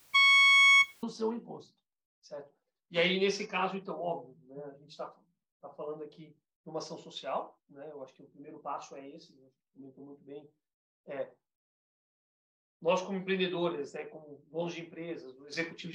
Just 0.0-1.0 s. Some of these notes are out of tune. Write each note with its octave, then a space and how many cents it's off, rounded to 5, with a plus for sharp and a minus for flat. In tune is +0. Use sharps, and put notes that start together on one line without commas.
C#6 -5